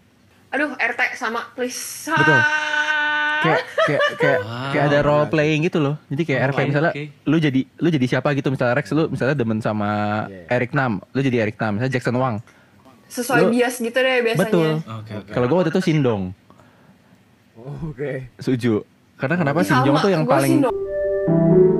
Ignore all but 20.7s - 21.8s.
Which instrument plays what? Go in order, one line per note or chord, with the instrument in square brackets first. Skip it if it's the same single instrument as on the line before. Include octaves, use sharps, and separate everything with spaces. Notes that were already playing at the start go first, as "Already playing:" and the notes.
Already playing: [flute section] G4
D5
G4
[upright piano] E3 G3 [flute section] E5
[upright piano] F#3 A3 [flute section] E4